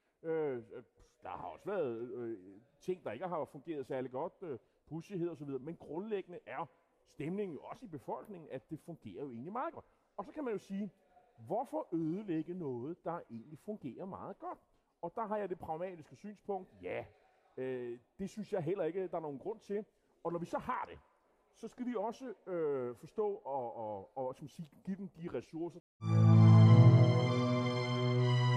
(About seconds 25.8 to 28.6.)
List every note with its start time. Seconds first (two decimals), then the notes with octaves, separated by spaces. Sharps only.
25.99 A2 E3 D6
26.29 C6
26.60 B2 B5
26.92 C6
27.23 B2 D6
27.53 C6
27.84 B2
28.15 B5